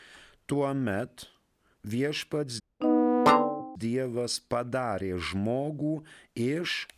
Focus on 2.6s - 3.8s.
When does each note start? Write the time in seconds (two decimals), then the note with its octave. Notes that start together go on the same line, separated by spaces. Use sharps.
2.82 B3 D#4 D#5
3.26 D3 C4 C5 A#5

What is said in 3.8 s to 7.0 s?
Dievas padarė žmogų iš